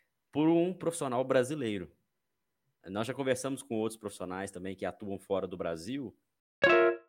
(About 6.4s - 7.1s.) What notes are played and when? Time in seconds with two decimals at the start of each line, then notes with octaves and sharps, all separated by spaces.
6.64 C#5
6.67 F4
6.69 E5
6.72 A#4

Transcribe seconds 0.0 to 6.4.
por um profissional brasileiro. Nós já conversamos com outros profissionais também que atuam fora do Brasil